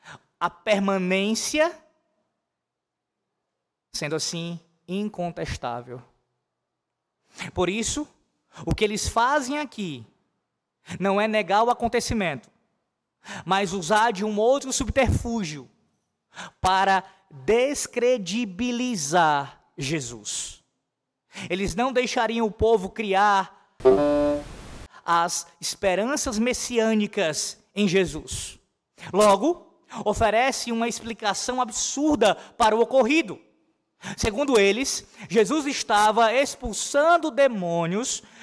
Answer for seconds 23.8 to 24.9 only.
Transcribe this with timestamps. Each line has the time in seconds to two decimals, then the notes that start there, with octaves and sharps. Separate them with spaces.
23.85 C3
23.91 G2
23.97 D3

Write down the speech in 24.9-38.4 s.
as esperanças messiânicas em Jesus. Logo, oferece uma explicação absurda para o ocorrido. Segundo eles, Jesus estava expulsando demônios